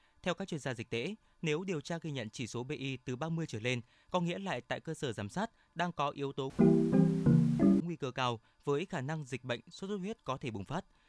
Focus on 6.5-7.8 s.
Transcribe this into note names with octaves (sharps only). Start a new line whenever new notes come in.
E3 G3 A#3 E4 G4
E3 G3 C4 G4
C#3 E3 A#3
G3 C#4 E4